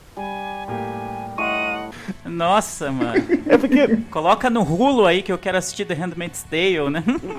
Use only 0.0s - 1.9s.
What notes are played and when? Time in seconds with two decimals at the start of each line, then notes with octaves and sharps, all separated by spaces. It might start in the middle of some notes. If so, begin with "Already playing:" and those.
0.17 G3 G#5
0.68 A2 A#3 G4 G#5
1.38 A2 A3 D#5 F#5 C6 C#6 D#7